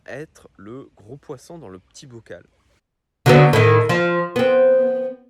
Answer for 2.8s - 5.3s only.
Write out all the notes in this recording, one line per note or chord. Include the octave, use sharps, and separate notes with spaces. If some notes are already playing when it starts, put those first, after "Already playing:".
D3 F#3 B3
A2 D#3
F3
B3 C4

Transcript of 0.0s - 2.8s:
être le gros poisson dans le petit bocal.